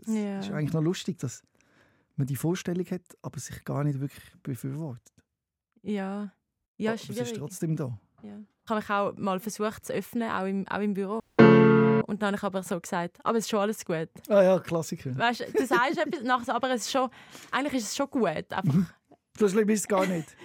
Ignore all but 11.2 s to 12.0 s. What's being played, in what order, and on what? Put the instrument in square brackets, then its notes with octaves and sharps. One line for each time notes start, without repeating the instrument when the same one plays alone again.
[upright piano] C#3 F3 [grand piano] A3